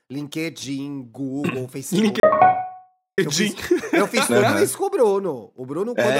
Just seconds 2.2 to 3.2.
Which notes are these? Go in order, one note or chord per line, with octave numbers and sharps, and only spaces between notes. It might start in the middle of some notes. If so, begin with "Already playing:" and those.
D#5
C#6
F#5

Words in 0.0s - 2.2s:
LinkedIn, Google, Facebook.